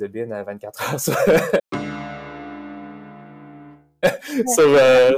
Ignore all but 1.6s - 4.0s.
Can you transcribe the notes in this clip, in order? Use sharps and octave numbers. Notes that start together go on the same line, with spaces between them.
C#2 D3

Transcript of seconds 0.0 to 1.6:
de bine à 24 heures sur,